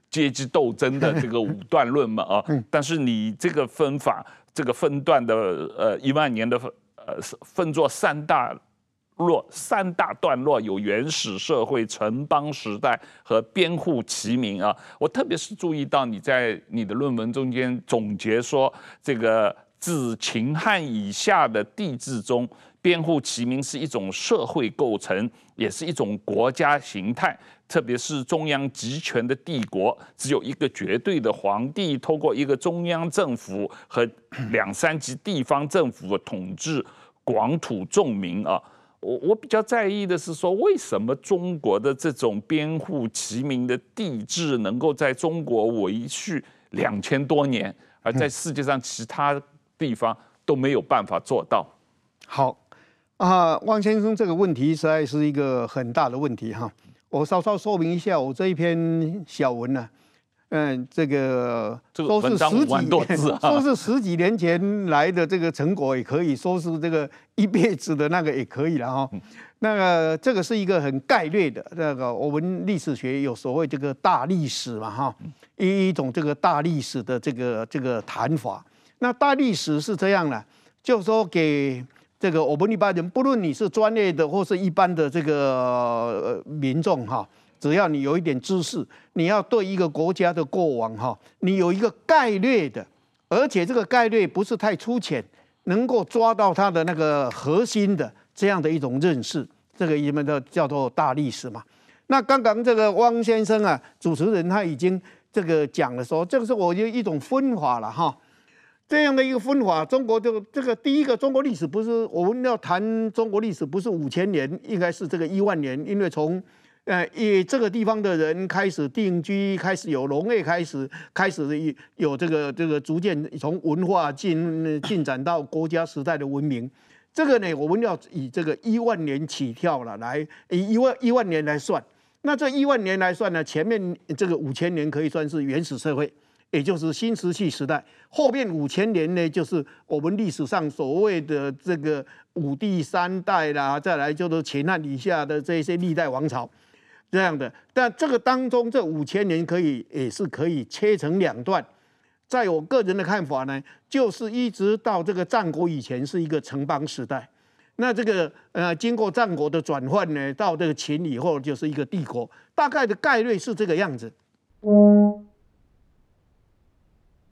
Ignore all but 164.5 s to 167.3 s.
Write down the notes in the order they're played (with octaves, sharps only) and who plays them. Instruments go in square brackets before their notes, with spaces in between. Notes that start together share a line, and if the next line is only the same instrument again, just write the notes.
[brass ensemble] G#3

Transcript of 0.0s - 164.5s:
阶级斗争的这个五段论嘛啊，但是你这个分法，这个分段的呃一万年的分呃分作三大落三大段落，有原始社会、城邦时代和编户齐民啊。我特别是注意到你在你的论文中间总结说，这个自秦汉以下的帝制中。编户齐民是一种社会构成，也是一种国家形态。特别是中央集权的帝国，只有一个绝对的皇帝，透过一个中央政府和两三级地方政府统治广土众民啊。我我比较在意的是说，为什么中国的这种编户齐民的帝制能够在中国维续两千多年，而在世界上其他地方都没有办法做到？好。啊，汪先生，这个问题实在是一个很大的问题哈。我稍稍说明一下，我这一篇小文呢，嗯，这个说是十几年， 说是十几年前来的这个成果，也可以说是这个一辈子的那个也可以了哈。那个这个是一个很概略的那个，我们历史学有所谓这个大历史嘛哈，一一种这个大历史的这个这个谈法。那大历史是这样的，就说给。这个我们一般人，不论你是专业的或是一般的这个民众哈，只要你有一点知识，你要对一个国家的过往哈，你有一个概略的，而且这个概略不是太粗浅，能够抓到它的那个核心的这样的一种认识，这个你们的叫做大历史嘛。那刚刚这个汪先生啊，主持人他已经这个讲了说，这个是我就一种分法了哈。这样的一个分法，中国这个这个第一个中国历史不是我们要谈中国历史，不是五千年，应该是这个一万年，因为从呃以这个地方的人开始定居，开始有农业，开始开始有这个这个逐渐从文化进进展到国家时代的文明，这个呢，我们要以这个一万年起跳了来以一万一万年来算，那这一万年来算呢，前面这个五千年可以算是原始社会。也就是新石器时代，后面五千年呢，就是我们历史上所谓的这个五帝三代啦，再来就是秦汉以下的这些历代王朝这样的。但这个当中这五千年可以也是可以切成两段，在我个人的看法呢，就是一直到这个战国以前是一个城邦时代，那这个呃经过战国的转换呢，到这个秦以后就是一个帝国，大概的概率是这个样子。